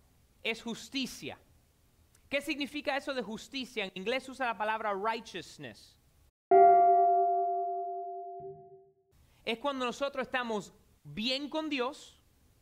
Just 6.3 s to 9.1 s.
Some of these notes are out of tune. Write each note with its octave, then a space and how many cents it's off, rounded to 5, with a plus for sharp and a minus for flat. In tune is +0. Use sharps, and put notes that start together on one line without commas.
G4 -25 F5 +0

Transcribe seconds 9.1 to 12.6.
Es cuando nosotros estamos bien con Dios,